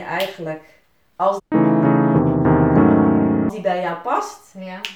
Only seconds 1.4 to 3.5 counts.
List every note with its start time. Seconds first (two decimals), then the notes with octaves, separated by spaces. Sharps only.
1.52 C#3 E3 A3 D#4
1.83 C#3 E3 A3 D#4
2.14 E2 C3 D#3
2.45 E2 C3 D#3
2.75 G#2 D#3 F#3 A3 C#4